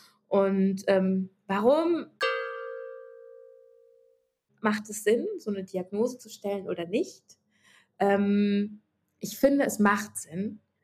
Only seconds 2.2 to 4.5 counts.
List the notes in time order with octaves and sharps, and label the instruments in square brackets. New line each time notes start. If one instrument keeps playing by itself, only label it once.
[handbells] A#4 C5 D6 G6 G#6